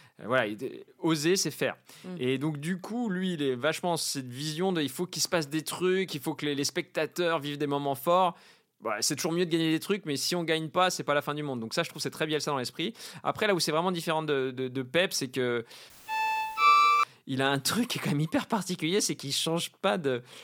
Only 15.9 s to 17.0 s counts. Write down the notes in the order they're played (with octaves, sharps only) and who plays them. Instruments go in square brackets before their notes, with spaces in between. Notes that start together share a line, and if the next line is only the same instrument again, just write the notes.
[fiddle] A5
D6 E6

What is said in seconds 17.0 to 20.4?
il a un truc qui est quand même hyper particulier, c'est qu'il change pas de.